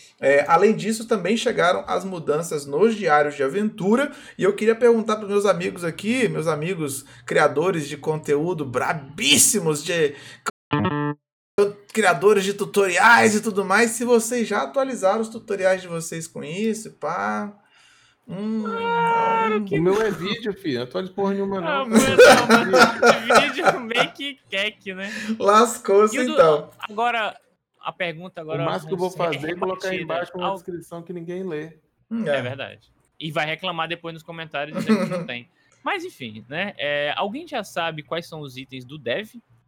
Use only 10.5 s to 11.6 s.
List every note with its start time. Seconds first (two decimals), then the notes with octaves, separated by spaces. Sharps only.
10.73 D3
10.79 G#2
10.85 F#3
10.91 D3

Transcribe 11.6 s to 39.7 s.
criadores de tutoriais e tudo mais, se vocês já atualizaram os tutoriais de vocês com isso, pá. Hum, ah, que... O meu é vídeo, filho. Não tô de porra nenhuma, não. Ah, não vídeo meio que queque, né? Lascou-se, então. Agora, a pergunta agora. O máximo que eu vou fazer é colocar aí embaixo uma ao... descrição que ninguém lê. Hum, é. é. verdade. E vai reclamar depois nos comentários dizendo que não tem. Mas enfim, né? É, alguém já sabe quais são os itens do dev